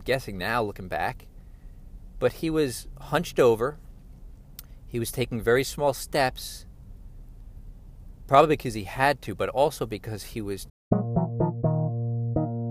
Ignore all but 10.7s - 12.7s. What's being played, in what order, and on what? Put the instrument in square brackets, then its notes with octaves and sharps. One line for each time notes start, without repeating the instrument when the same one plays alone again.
[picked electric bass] A#2 F#3 G#3
E3 F#3
D#3 F3
A#2 D#3
A#2 D#3